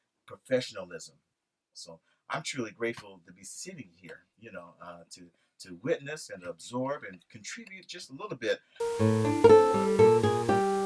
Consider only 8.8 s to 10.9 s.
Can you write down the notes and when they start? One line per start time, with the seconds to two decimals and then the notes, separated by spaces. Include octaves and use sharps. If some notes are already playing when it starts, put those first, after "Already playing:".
Already playing: A#4
8.99 A2
9.25 D4
9.44 A#4
9.49 C4 A4
9.74 G3
9.99 A#2 A4
10.23 A#2 G#4
10.49 G3 G4